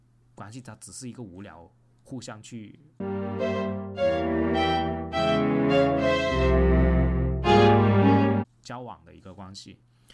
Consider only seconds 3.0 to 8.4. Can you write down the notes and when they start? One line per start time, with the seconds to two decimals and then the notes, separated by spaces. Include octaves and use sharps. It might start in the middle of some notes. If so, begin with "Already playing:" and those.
Already playing: G2 G3 A#3
3.39 C5 E5
3.97 E2 E3 G3 A#3 C#5 F5
4.54 E5 G5
5.12 E2 C#3 E3 G#3 E5 G5
5.70 C#5 F5
6.00 C5 E5
6.28 C2 C3 F3
7.44 G#2 G3 A#3 F4 G#4
8.03 C#4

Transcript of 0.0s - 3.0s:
关系，他只是一个无聊互相去。